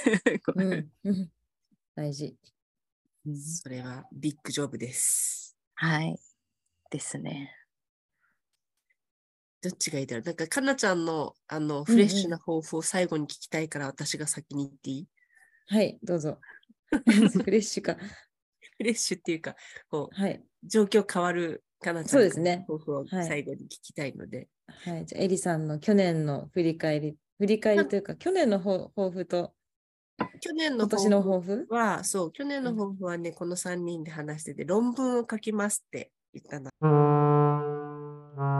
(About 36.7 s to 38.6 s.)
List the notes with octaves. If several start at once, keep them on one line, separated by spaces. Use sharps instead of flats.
D#3
D3
C#3